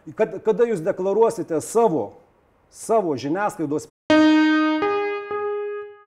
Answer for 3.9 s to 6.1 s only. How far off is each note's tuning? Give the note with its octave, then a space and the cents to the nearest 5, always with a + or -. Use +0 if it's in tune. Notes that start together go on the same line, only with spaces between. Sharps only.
D#4 -10
G#4 -30
G#4 -10